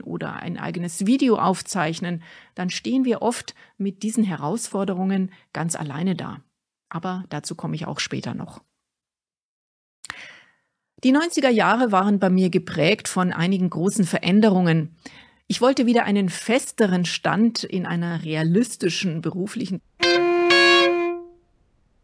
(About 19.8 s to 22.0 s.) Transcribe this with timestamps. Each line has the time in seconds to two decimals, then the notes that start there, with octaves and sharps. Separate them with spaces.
20.03 F4 C5
20.51 C#5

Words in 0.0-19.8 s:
oder ein eigenes Video aufzeichnen, dann stehen wir oft mit diesen Herausforderungen ganz alleine da. Aber dazu komme ich auch später noch. Die 90er Jahre waren bei mir geprägt von einigen großen Veränderungen. Ich wollte wieder einen festeren Stand in einer realistischen beruflichen